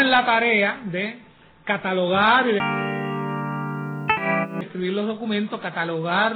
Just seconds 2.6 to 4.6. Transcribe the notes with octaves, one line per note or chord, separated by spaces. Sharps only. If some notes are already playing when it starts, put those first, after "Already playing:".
Already playing: D3 G3 A#3 G4 A#4
A4
E3 G3 C#4 E4 G4